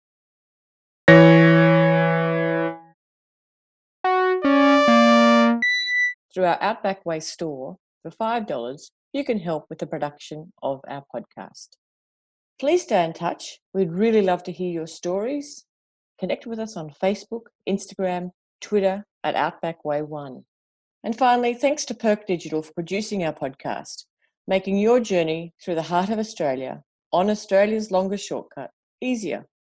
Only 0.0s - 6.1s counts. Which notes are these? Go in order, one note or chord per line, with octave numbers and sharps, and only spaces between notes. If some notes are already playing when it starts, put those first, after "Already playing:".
E3 C#5 A#6
F#4
C#4 D5
A#3
B6